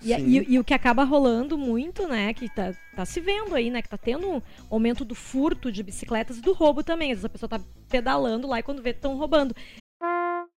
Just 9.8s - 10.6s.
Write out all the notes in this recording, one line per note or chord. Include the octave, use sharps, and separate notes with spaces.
F4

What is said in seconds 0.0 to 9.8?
E, e- e o que acaba rolando muito, né? Que tá, tá se vendo aí, né? Que tá tendo um aumento do furto de bicicletas e do roubo também. Às vezes a pessoa tá pedalando lá e quando vê, estão roubando.